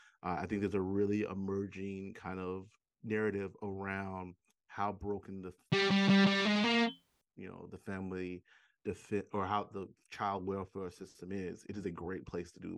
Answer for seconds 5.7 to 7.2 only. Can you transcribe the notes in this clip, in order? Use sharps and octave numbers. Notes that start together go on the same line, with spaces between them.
G3
G3
G3
G3
G#3
A#3